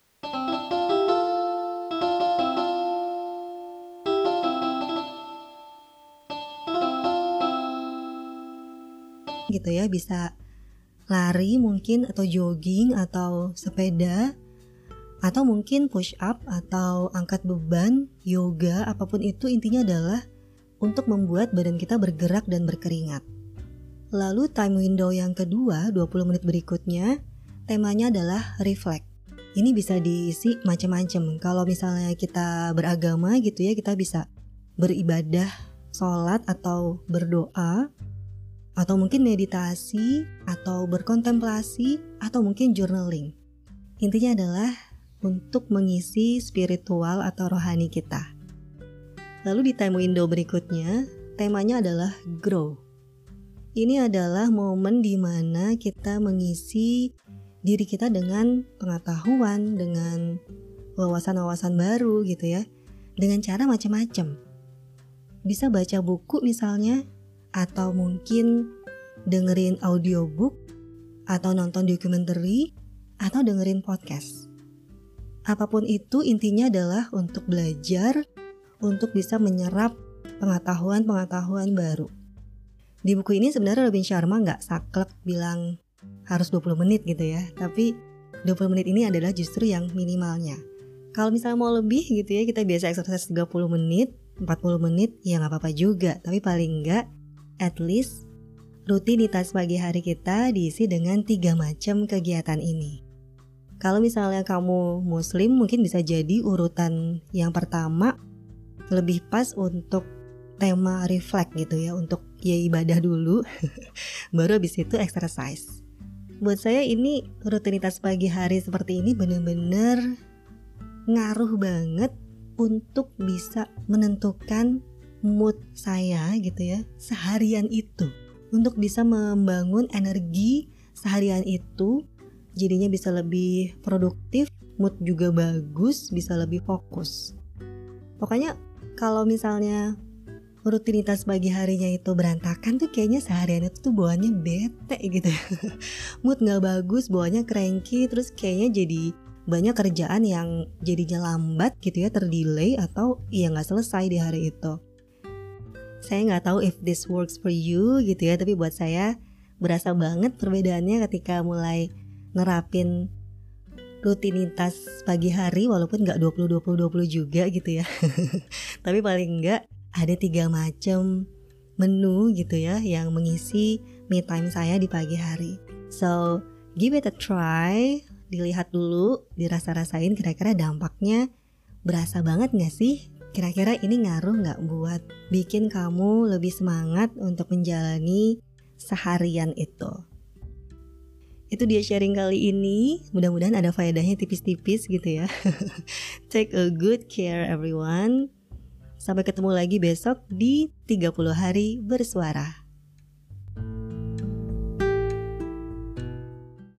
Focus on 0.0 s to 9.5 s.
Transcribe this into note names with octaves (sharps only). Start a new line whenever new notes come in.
D4
C4
E4
D4
D4 F4
E4 G4
F4 A4
E4
D4 F4
D4 F4
C4 E4
D4 F4
E4 G4
D4 F4
C4 E4
C4 E4
D4
E4
D4
D4
E4
F4
C4 E4
D4 F4
C4 E4
D4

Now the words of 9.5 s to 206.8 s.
gitu ya. Bisa lari mungkin atau jogging atau sepeda atau mungkin push up atau angkat beban, yoga, apa pun itu intinya adalah untuk membuat badan kita bergerak dan berkeringat. Lalu time window yang kedua, 20 menit berikutnya, temanya adalah reflect. Ini bisa diisi macam-macam. Kalau misalnya kita beragama gitu ya, kita bisa beribadah, sholat atau berdoa, atau mungkin meditasi, atau berkontemplasi, atau mungkin journaling. Intinya adalah untuk mengisi spiritual atau rohani kita. Lalu di time window berikutnya, temanya adalah grow. Ini adalah momen di mana kita mengisi diri kita dengan pengetahuan, dengan wawasan-wawasan baru gitu ya, dengan cara macam-macam. Bisa baca buku misalnya, atau mungkin dengerin audiobook, atau nonton dokumenter, atau dengerin podcast. Apa pun itu intinya adalah untuk belajar, untuk bisa menyerap pengetahuan-pengetahuan baru. Di buku ini sebenarnya Robin Sharma nggak saklek bilang harus 20 menit gitu ya, tapi 20 menit ini adalah justru yang minimalnya. Kalau misalnya mau lebih gitu ya, kita biasa exercise 30 menit, 40 menit, ya nggak apa-apa juga. Tapi paling nggak, at least rutinitas pagi hari kita diisi dengan tiga macam kegiatan ini. Kalau misalnya kamu muslim mungkin bisa jadi urutan yang pertama lebih pas untuk tema reflect gitu ya untuk ya ibadah dulu, baru habis itu exercise. Buat saya ini rutinitas pagi hari seperti ini bener-bener ngaruh banget untuk bisa menentukan mood saya gitu ya seharian itu untuk bisa membangun energi seharian itu jadinya bisa lebih produktif mood juga bagus bisa lebih fokus. Pokoknya kalau misalnya rutinitas pagi harinya itu berantakan tuh kayaknya seharian itu tuh bawaannya bete gitu. Mood nggak bagus bawaannya cranky terus kayaknya jadi banyak kerjaan yang jadinya lambat gitu ya terdelay atau ya nggak selesai di hari itu. Saya nggak tahu if this works for you gitu ya tapi buat saya berasa banget perbedaannya ketika mulai nerapin rutinitas pagi hari walaupun nggak 20 20 20 juga gitu ya. Tapi paling nggak ada tiga macam menu gitu ya yang mengisi me time saya di pagi hari. So, give it a try, dilihat dulu, dirasa-rasain kira-kira dampaknya berasa banget gak sih? Kira-kira ini ngaruh nggak buat bikin kamu lebih semangat untuk menjalani seharian itu? Itu dia sharing kali ini. Mudah-mudahan ada faedahnya tipis-tipis gitu ya. Take a good care everyone. Sampai ketemu lagi besok di 30 hari bersuara.